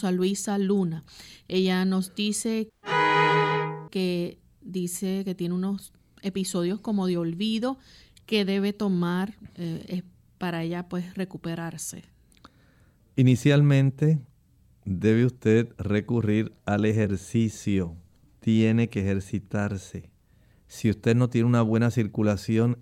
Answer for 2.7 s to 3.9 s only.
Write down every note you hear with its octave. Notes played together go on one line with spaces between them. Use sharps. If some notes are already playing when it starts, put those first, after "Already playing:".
D#3 G#4 A#4 B4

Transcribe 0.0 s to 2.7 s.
a Luisa Luna. Ella nos dice